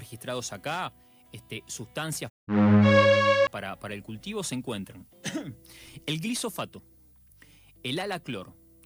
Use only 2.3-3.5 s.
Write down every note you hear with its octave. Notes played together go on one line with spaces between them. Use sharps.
G#2
C#5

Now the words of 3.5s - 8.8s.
para, para el cultivo, se encuentran el glisofato, el alaclor,